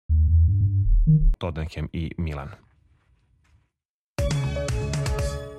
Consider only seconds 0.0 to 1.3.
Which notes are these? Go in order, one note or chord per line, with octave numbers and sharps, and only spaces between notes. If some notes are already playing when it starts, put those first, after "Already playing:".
D#2
E2
G2
G2
D#1
D#3
D1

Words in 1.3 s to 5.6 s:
Tottenham i Milan.